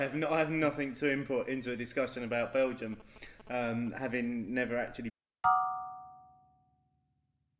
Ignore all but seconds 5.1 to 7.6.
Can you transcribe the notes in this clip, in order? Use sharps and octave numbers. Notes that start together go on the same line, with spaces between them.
F#5 A#5 D6 D#6 F6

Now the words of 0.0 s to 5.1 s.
have, no, I have nothing to input into a discussion about Belgium, um, having never actually